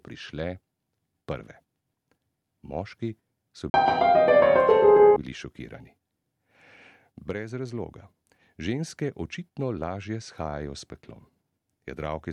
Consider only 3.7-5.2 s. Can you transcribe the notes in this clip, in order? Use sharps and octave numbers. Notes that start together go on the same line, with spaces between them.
G5
G5
F5
D#5
D5
C#5
C5
A4
G#4
G#4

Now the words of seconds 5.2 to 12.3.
bili šokirani. Brez razloga. Ženske očitno lažje shajajo s peklom. Jadravke